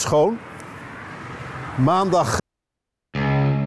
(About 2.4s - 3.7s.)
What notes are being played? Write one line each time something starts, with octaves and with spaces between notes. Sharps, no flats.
C#2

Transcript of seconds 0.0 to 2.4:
schoon. Maandag